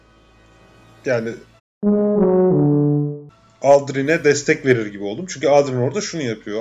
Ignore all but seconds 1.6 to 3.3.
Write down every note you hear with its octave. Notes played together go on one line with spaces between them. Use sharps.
G#3
F#3
D3